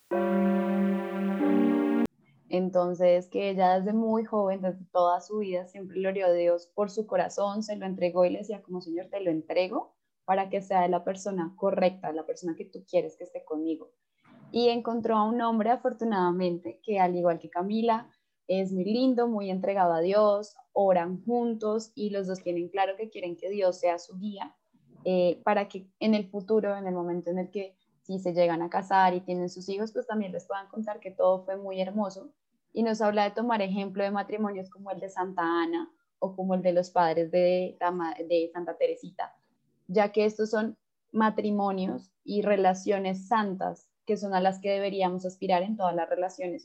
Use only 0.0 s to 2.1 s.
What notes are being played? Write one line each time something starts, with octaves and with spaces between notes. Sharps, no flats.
G3 F4 C#5 F5
G3
G3
G3
A#3 D4 G4 C#5